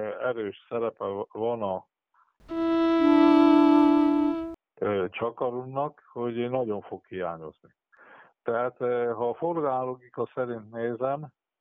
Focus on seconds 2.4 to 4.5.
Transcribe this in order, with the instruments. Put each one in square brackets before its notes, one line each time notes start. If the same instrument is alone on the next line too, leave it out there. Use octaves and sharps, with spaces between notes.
[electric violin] E4
[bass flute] D4